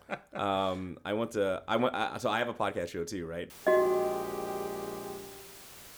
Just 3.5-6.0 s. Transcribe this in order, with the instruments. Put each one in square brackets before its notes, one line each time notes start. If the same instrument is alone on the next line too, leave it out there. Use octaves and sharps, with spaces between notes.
[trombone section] A#1 G#3 G4 [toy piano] F#4 D#5